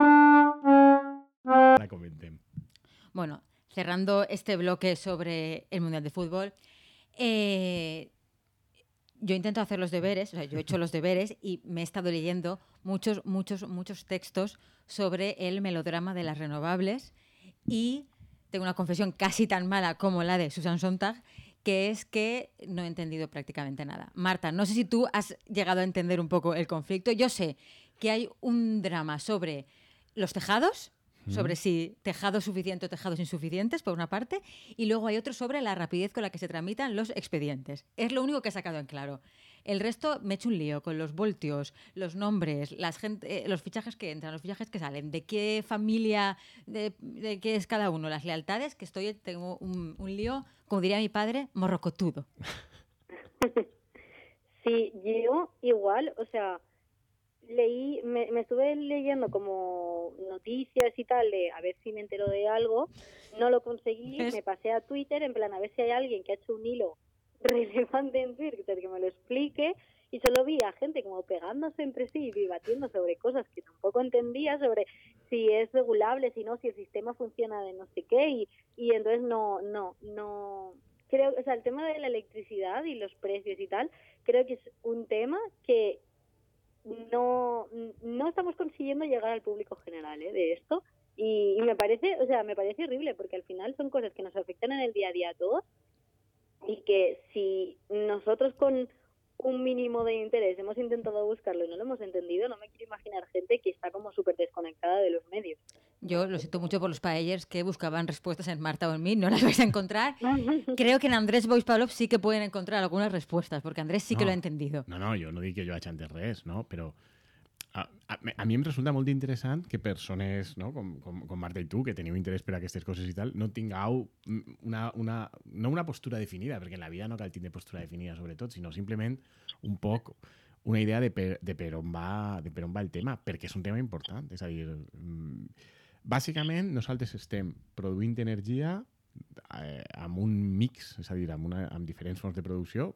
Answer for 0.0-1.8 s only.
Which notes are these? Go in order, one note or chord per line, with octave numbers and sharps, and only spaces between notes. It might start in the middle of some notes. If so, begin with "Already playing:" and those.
Already playing: D4
C#4
C4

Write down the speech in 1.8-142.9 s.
la comentem. Bueno, cerrando este bloque sobre el Mundial de Fútbol, eh, yo intento hacer los deberes, o sea, yo he hecho los deberes y me he estado leyendo muchos, muchos, muchos textos sobre el melodrama de las renovables y tengo una confesión casi tan mala como la de Susan Sontag, que es que no he entendido prácticamente nada. Marta, no sé si tú has llegado a entender un poco el conflicto. Yo sé que hay un drama sobre los tejados, sobre si tejados suficientes o tejados insuficientes, por una parte, y luego hay otro sobre la rapidez con la que se tramitan los expedientes. Es lo único que he sacado en claro. El resto me he hecho un lío con los voltios, los nombres, las gente, eh, los fichajes que entran, los fichajes que salen, de qué familia, de, de qué es cada uno, las lealtades, que estoy, tengo un, un lío, como diría mi padre, morrocotudo. Sí, yo igual, o sea, leí, me, me estuve leyendo como noticias y tal de a ver si me entero de algo, no lo conseguí, me pasé a Twitter en plan a ver si hay alguien que ha hecho un hilo relevante en Twitter que me lo explique. Y solo vi a gente como pegándose entre sí y debatiendo sobre cosas que tampoco entendía, sobre si es regulable, si no, si el sistema funciona de no sé qué. Y, y entonces no, no, no, creo, o sea, el tema de la electricidad y los precios y tal, creo que es un tema que no, no estamos consiguiendo llegar al público general ¿eh? de esto y, y me parece, o sea, me parece horrible porque al final son cosas que nos afectan en el día a día a todos y que si nosotros con un mínimo de interés hemos intentado buscarlo y no lo hemos entendido, no me quiero imaginar gente que está como súper desconectada de los medios. Yo lo siento mucho por los paellers que buscaban respuestas en Marta o en mí, no las vais a encontrar. Creo que en Andrés Bois Pavlov sí que pueden encontrar algunas respuestas, porque Andrés sí que No. lo ha entendido. No, no, jo no dic que hagi entès res, no? però a, a, a mi em resulta molt interessant que persones no? com, com, com Marta i tu, que teniu interès per aquestes coses i tal, no tingueu una, una, no una postura definida, perquè en la vida no cal tindre postura definida sobretot, sinó simplement un poc una idea de per, de per, on va, de per on va el tema, perquè és un tema important. És a dir, mm, bàsicament nosaltres estem produint energia eh, amb un mix, és a dir, amb, una, amb diferents fonts de producció